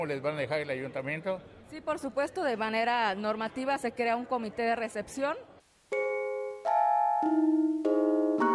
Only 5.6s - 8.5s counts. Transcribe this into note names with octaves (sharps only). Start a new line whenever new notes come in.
G#4 C5 C#7
E5 F5 G#5 A5
D#4 E4
D#4 E4 G#4 C5 D#5
A#3 B3 G4 A#5 C#6 F#6